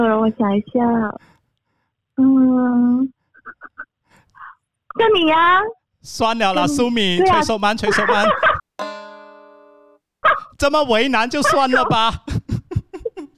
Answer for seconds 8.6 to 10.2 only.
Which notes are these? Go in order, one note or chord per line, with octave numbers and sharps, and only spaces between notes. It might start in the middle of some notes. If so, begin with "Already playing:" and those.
G#3 D4